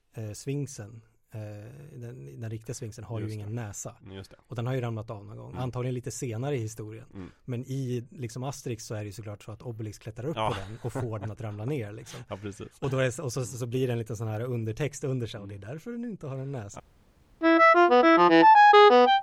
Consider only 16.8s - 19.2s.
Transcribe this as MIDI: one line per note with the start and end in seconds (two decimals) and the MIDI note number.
17.43 17.54 64
17.58 17.72 76
17.75 17.85 65
17.90 18.00 59
18.03 18.15 64
18.18 18.26 53
18.29 18.39 52
18.43 18.51 81
18.55 18.69 80
18.73 18.88 68
18.90 19.03 59
19.07 19.16 79